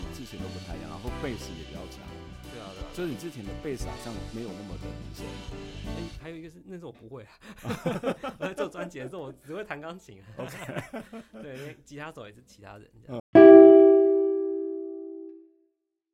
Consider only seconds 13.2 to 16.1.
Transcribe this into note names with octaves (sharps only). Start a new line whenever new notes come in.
E4 G4